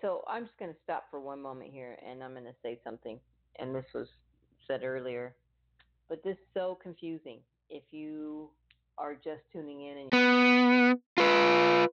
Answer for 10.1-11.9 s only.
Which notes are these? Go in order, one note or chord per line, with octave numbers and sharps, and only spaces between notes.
B3
F4 B4